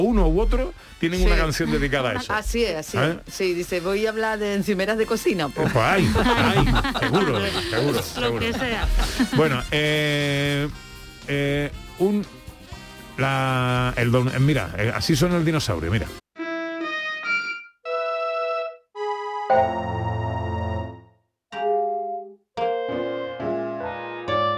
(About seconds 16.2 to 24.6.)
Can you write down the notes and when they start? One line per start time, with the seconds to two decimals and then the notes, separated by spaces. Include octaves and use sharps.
16.38 E4
16.83 D#5
17.25 F6 D7
17.85 B4 E5
18.94 G#4 B5
19.50 F2 A2 C5 E5 G5 A#5
21.52 G#3 G4 F5 A#5
22.57 A#3 C5
22.89 A#2 B3 C#4 D5
23.40 A#2 G#3 C#4 E5
23.80 D#4 B4 A5
24.28 G#2 C#5 D5